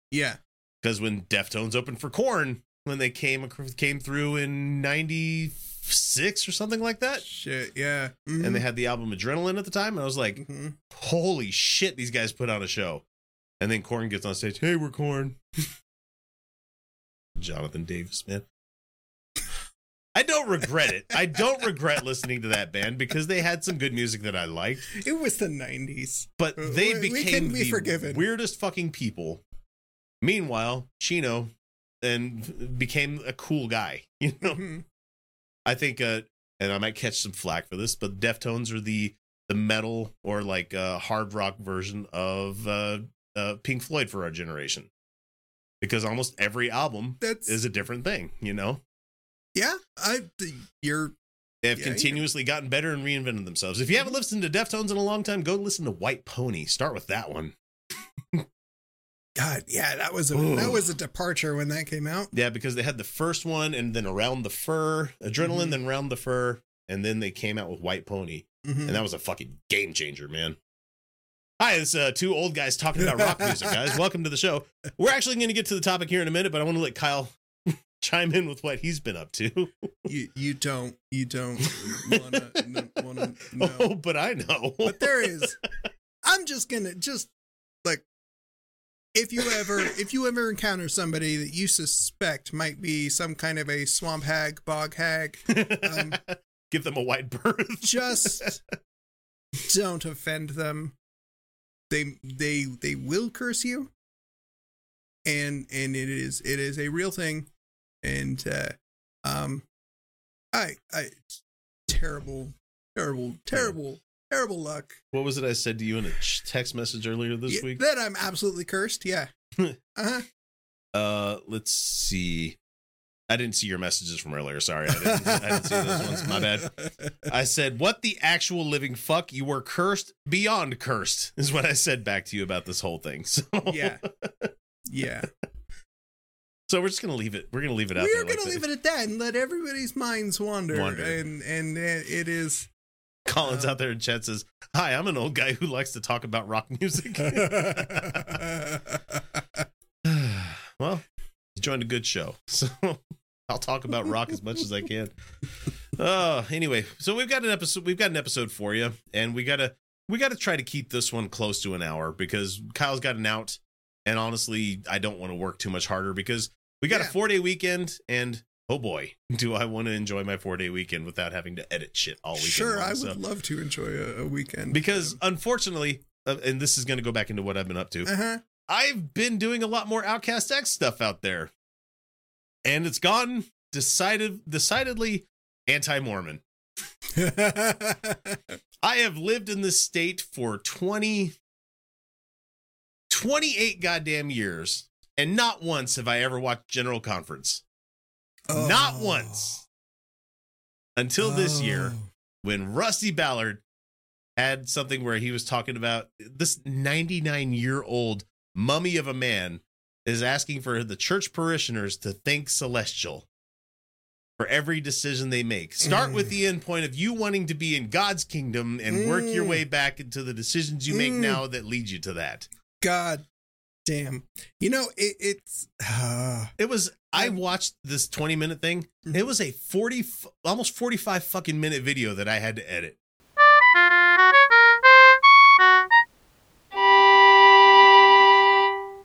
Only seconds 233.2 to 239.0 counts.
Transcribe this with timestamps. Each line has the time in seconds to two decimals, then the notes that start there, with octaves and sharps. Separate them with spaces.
233.38 D5
233.61 B5
233.75 F4
233.90 F4
234.18 F#4
234.32 C#5
234.51 A#4
234.84 C5
235.23 C#6
235.59 F#4
235.91 A#5
236.77 G4 B5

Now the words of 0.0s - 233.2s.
Yeah. Because when Deftones opened for Korn, when they came came through in '96 or something like that, Shit. Yeah. Mm-hmm. and they had the album Adrenaline at the time, and I was like, Mhm. holy shit, these guys put on a show. And then Korn gets on stage, hey, we're Korn. Jonathan Davis, man. I don't regret it. I don't regret listening to that band because they had some good music that I liked, It was the '90s. but Uh, they we- we became can be the forgiven. weirdest fucking people. Meanwhile, Chino and became a cool guy. You know, Mhm. I think, uh, and I might catch some flack for this, but Deftones are the the metal or like uh, hard rock version of uh, uh, Pink Floyd for our generation, because almost every album That's is a different thing. You know, yeah. I you're they have Yeah, yeah. continuously gotten better and reinvented themselves. If you haven't listened to Deftones in a long time, go listen to White Pony. Start with that one. God. Yeah, that was a Ooh. that was a departure when that came out. Yeah, because they had the first one and then around the fur, adrenaline, Mhm. then around the fur, and then they came out with White Pony. Mhm. and that was a fucking game changer, man. Hi, it's uh, two old guys talking about rock music, guys. Welcome to the show. We're actually going to get to the topic here in a minute, but I want to let Kyle chime in with what he's been up to. you you don't you don't wanna n- wanna know. Oh, but I know. But there is. I'm just gonna just like if you ever if you ever encounter somebody that you suspect might be some kind of a swamp hag, bog hag, um, Give them a wide berth. just don't offend them. They they they will curse you, and and it is it is a real thing, and uh, um, I I terrible terrible terrible terrible luck. What was it I said to you in a text message earlier this Yeah, week? That I'm absolutely cursed. Yeah. uh-huh. Uh, let's see. I didn't see your messages from earlier. Sorry, I didn't, I didn't see those ones. My bad. I said, "What the actual living fuck? You were cursed beyond cursed," is what I said back to you about this whole thing. So Yeah. Yeah. So we're just gonna leave it. We're gonna leave it out We're going to leave it at that and let everybody's minds wander. Wander. And and uh, it is Collins out there in chat says, "Hi, I'm an old guy who likes to talk about rock music." well, you joined a good show, so I'll talk about rock as much as I can. Uh, anyway, so we've got an episode. We've got an episode for you, and we gotta we gotta try to keep this one close to an hour because Kyle's got an out, and honestly, I don't want to work too much harder because we got Yeah. a four day weekend, and oh boy, do I want to enjoy my four day weekend without having to edit shit all weekend. sure, long. I would So- love to enjoy a, a weekend. because unfortunately, uh, and this is going to go back into what I've been up to. uh-huh. I've been doing a lot more Outcast X stuff out there, and it's gone decided decidedly anti-Mormon. I have lived in this state for 20 28 goddamn years, and not once have I ever watched General Conference. Not Oh. once. Until this year Oh. when Rusty Ballard had something where he was talking about this 99 year old mummy of a man is asking for the church parishioners to thank Celestial. for every decision they make. Start with the end point of you wanting to be in God's kingdom and work your Mm. way back into the decisions you make Mm. now that lead you to that. God damn. You know, it, it's uh, It was I watched this 20 minute thing. Mhm. It was a 40 almost 45 fucking minute video that I had to edit.